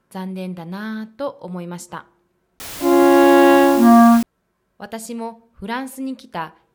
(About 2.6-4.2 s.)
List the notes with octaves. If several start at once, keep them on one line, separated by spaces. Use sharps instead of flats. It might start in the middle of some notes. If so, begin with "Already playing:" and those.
C#4 F4
A#3